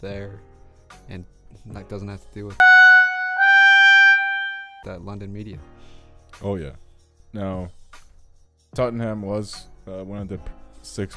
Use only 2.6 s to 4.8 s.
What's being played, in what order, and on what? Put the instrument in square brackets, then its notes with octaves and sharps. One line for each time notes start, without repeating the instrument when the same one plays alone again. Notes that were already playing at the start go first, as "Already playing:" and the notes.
Already playing: [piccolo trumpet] F#5
G5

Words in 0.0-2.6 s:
there, and that doesn't have to do with